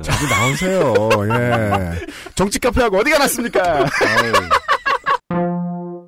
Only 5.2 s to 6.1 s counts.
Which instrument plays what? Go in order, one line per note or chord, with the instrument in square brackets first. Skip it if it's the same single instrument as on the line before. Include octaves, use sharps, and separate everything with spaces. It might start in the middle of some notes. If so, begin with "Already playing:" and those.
[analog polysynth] F3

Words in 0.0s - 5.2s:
자주 나오세요. 예. 정치 카페하고 어디가 났습니까?